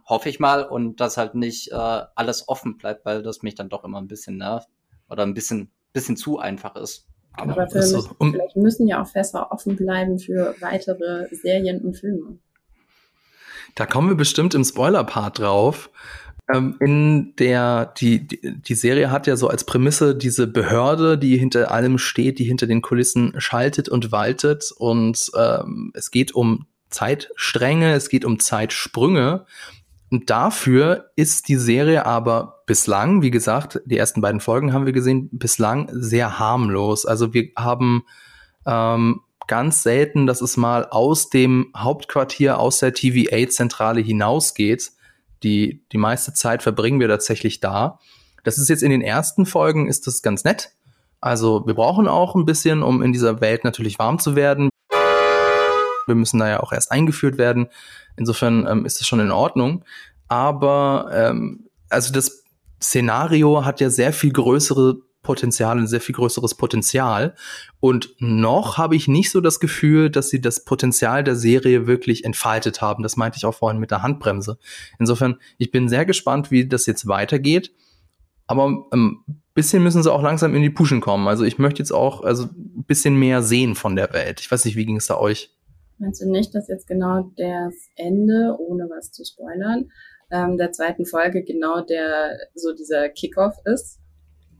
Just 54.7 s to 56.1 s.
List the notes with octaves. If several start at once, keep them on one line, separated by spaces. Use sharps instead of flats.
F4 G#4 A#4 B4 D5 D#6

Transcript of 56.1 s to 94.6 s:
Wir müssen da ja auch erst eingeführt werden. Insofern ähm, ist das schon in Ordnung. Aber ähm, also das Szenario hat ja sehr viel größere Potenzial, ein sehr viel größeres Potenzial. Und noch habe ich nicht so das Gefühl, dass sie das Potenzial der Serie wirklich entfaltet haben. Das meinte ich auch vorhin mit der Handbremse. Insofern, ich bin sehr gespannt, wie das jetzt weitergeht. Aber ein ähm, bisschen müssen sie auch langsam in die Puschen kommen. Also ich möchte jetzt auch also ein bisschen mehr sehen von der Welt. Ich weiß nicht, wie ging es da euch? Meinst du nicht, dass jetzt genau das Ende, ohne was zu spoilern, ähm, der zweiten Folge genau der so dieser Kickoff ist?